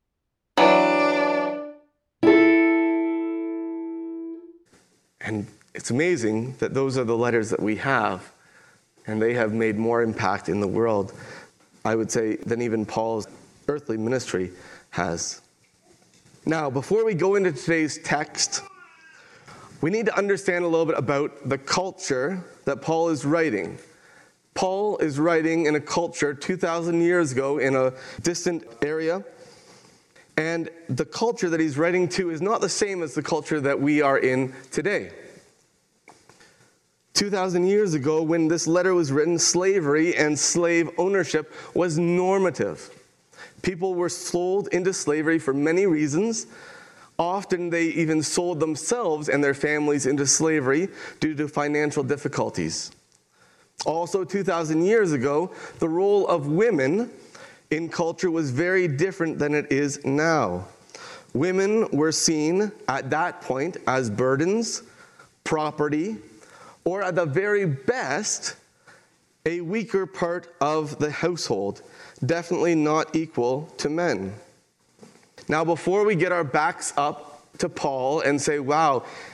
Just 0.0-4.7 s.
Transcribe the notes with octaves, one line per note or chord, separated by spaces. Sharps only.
E3 F#3 D4
E4 A4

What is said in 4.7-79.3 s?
And it's amazing that those are the letters that we have, and they have made more impact in the world, I would say, than even Paul's earthly ministry has. Now, before we go into today's text, we need to understand a little bit about the culture that Paul is writing. Paul is writing in a culture 2,000 years ago in a distant area and the culture that he's writing to is not the same as the culture that we are in today. 2,000 years ago, when this letter was written, slavery and slave ownership was normative. People were sold into slavery for many reasons. Often they even sold themselves and their families into slavery due to financial difficulties. Also, 2,000 years ago, the role of women in culture was very different than it is now. Women were seen at that point as burdens, property, or at the very best, a weaker part of the household, definitely not equal to men. Now, before we get our backs up to Paul and say, wow,